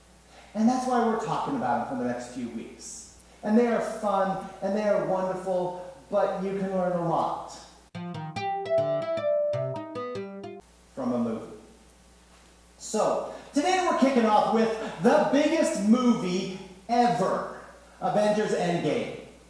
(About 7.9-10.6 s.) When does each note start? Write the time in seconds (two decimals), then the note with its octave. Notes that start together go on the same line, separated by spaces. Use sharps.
7.95 F3
8.14 D#3
8.36 G4
8.66 E5
8.78 D3
9.02 E4
9.17 D5
9.53 C3
9.76 D#4
9.95 B3
10.15 G3
10.44 F4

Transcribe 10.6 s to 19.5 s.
from a movie. So, today we're kicking off with the biggest movie ever Avengers Endgame.